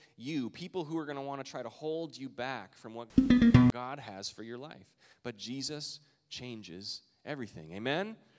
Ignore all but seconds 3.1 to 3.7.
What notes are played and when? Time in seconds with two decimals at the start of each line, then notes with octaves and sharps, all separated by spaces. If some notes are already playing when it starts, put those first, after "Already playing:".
3.18 C4
3.30 B3
3.42 A#3
3.54 B2 B3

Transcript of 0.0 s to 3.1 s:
you, people who are going to want to try to hold you back from what